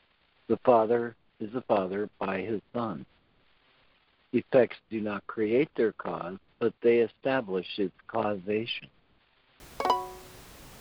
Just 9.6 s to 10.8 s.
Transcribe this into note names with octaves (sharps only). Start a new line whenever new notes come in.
F#4 C#5 B5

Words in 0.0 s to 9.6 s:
The Father is a Father by his Son. Effects do not create their cause, but they establish its causation.